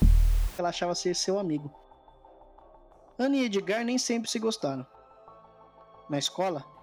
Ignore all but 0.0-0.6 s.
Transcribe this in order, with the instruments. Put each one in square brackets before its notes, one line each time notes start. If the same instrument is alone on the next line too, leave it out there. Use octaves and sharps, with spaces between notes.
[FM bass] D#1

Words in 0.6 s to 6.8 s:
ela achava ser seu amigo. Ana e Edgar nem sempre se gostaram. Na escola,